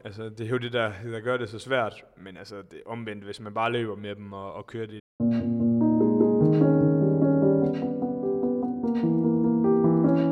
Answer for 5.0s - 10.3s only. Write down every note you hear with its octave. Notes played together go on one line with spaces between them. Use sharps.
A#2
A#2
A#2
D#4
G#3
G#3
D#3
C#4
D#3
G3
C#4
G3
B3
B3
B3
G4
B3
B3
A#3
E3
A#3
A#3
G4
E3
C#4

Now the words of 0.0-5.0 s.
Altså, det er jo det, der, der gør det så svært. Men altså, det, omvendt, hvis man bare løber med dem og, og kører det i